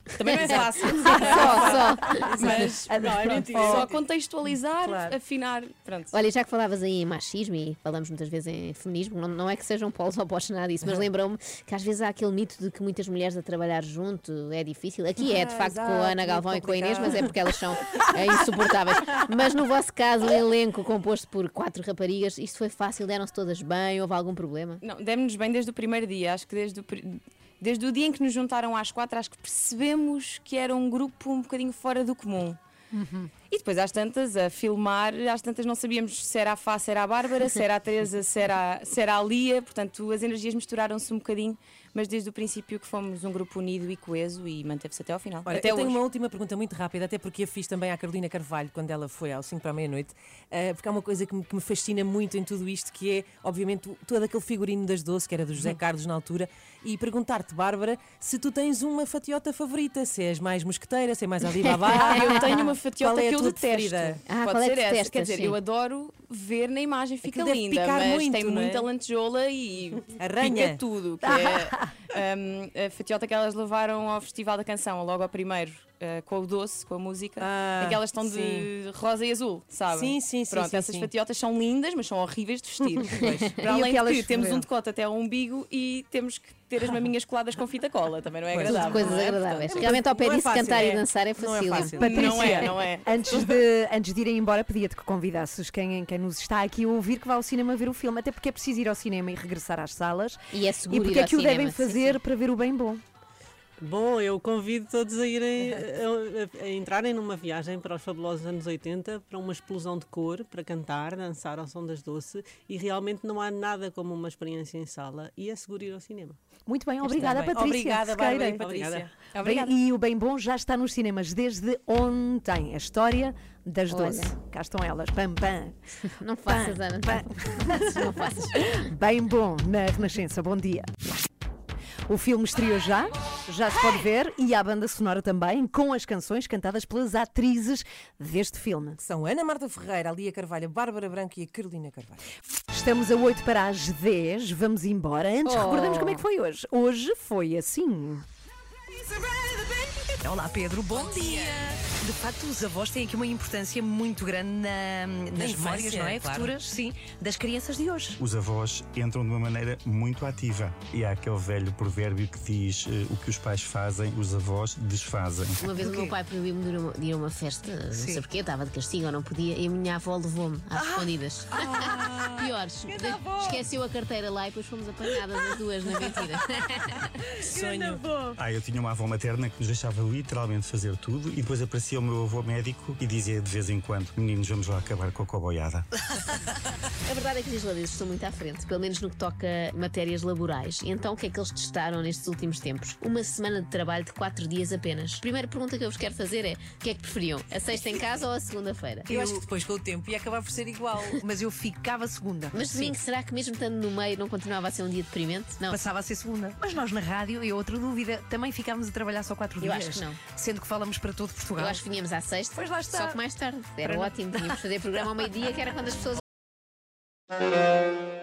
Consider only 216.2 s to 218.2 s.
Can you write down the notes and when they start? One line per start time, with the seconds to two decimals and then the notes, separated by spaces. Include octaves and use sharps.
217.29 F#3
217.40 F#2
217.50 F3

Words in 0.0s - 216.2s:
Também não é fácil. Só, só. Mas Não, é mentira. só contextualizar, afinar, pronto. Olha, já que falavas aí em machismo e falamos muitas vezes em feminismo, não, não é que sejam polos opostos nada disso, mas lembrou-me que às vezes há aquele mito de que muitas mulheres a trabalhar junto é difícil. Aqui é, de Ah, facto, com exato, a Ana Galvão e com a Inês, mas é porque elas são é, insuportáveis. Mas no vosso caso, o elenco composto por quatro raparigas, isto foi fácil? Deram-se todas bem? Houve algum problema? Não, demos-nos bem desde o primeiro dia. Acho que desde o, desde o dia em que nos juntaram às quatro, acho que percebemos que era um grupo um bocadinho fora do comum. E depois, às tantas, a filmar, às tantas não sabíamos se era a Fá, se era a Bárbara, se era a Teresa, se era, se era a Lia. Portanto, as energias misturaram-se um bocadinho, mas desde o princípio que fomos um grupo unido e coeso e manteve-se até ao final. Olha, até eu tenho hoje. uma última pergunta muito rápida, até porque a fiz também à Carolina Carvalho quando ela foi ao 5 para a meia-noite, eh, porque há uma coisa que me, fascina muito em tudo isto, que é, obviamente, todo aquele figurino das doce, que era do José Carlos na altura, e perguntar-te, Bárbara, se tu tens uma fatiota favorita, se és mais mosqueteira, se é mais Alibaba. Ah, eu tenho uma fatiota é que eu tua preferida? Ah, Pode qual é que ser essa. detestas, Quer dizer, sim. eu adoro ver na imagem, fica Aquilo deve linda, picar mas muito, tem não é? muita lantejoula e Arranha. pica tudo. Que é hum, a fatiota que elas levaram ao Festival da Canção, logo ao primeiro, eh, com o doce, com a música, Ah, em que elas estão de rosa e azul, sabe? Sim, sim, sim, Pronto, sim, essas sim. fatiotas são lindas, mas são horríveis de vestir. E Para além de que temos um decote até ao umbigo e temos que ter as maminhas coladas com fita cola, também não é agradável. coisas é? agradáveis. Portanto, Realmente, ao pé é disso, fácil, cantar e é. dançar é Não é fácil. Patrícia, Não é, não é. Antes de, antes de irem embora, pedia-te que convidasses quem, quem nos está aqui a ouvir que vá ao cinema ver o filme, até porque é preciso ir ao cinema e regressar às salas. E é E seguro porque ir é que o devem sim, fazer para ver o bem bom. Bom, eu convido todos a irem a, a- a entrarem numa viagem para os fabulosos anos 80, para uma explosão de cor, para cantar, dançar ao som das doce e realmente não há nada como uma experiência em sala e é seguro ir ao cinema. Muito bem, obrigada bem. Patrícia. Obrigada. Bárbara e Patrícia. Bem, Obrigada. e o Bem Bom já está nos cinemas desde ontem. A história das doce. Cá estão elas. Pam, pam. Não faças, Ana. Não faças. Bem bom na Renascença. Bom dia. O filme estreou já, já se pode ver, e a banda sonora também, com as canções cantadas pelas atrizes deste filme. São Ana Marta Ferreira, a Lia Carvalho, Bárbara Branco e a Carolina Carvalho. Estamos a 8 para as 10, vamos embora. Antes, Oh. recordamos como é que foi hoje. Hoje foi assim. Olá Pedro, bom dia. De facto, os avós têm aqui uma importância muito grande na- nas infância, memórias, não é? claro. Futuras, sim, das crianças de hoje. Os avós entram de uma maneira muito ativa. E há aquele velho provérbio que diz eh, o que os pais fazem, os avós desfazem. Uma vez o meu pai proibiu-me de ir a uma- de ir a uma festa, não sei porquê, estava de castigo ou não podia, e a minha avó levou-me às escondidas. Piores, de- esqueceu a carteira lá e depois fomos apanhadas as duas na mentira. Sonho. Ah, eu tinha uma avó materna que nos deixava literalmente fazer tudo e depois aparecia o meu avô médico e dizia de vez em quando: Meninos, vamos lá acabar com a coboiada. A verdade é que os islandeses estão muito à frente, pelo menos no que toca a matérias laborais. E então o que é que eles testaram nestes últimos tempos? Uma semana de trabalho de quatro dias apenas. Primeira pergunta que eu vos quero fazer é: o que é que preferiam? A sexta em casa ou a segunda-feira? Eu acho que depois, com o tempo, ia acabar por ser igual. Mas eu ficava segunda. Mas domingo, será que mesmo estando no meio não continuava a ser um dia deprimente? Não. Passava a ser segunda. Mas nós na rádio, e outra dúvida, também ficávamos a trabalhar só quatro Eu dias. acho que não. Sendo que falamos para todo Portugal. Eu acho que vinhamos à sexta, Pois lá está. só que mais tarde. Era Para não- ótimo, tínhamos de fazer programa ao meio-dia, que era quando as pessoas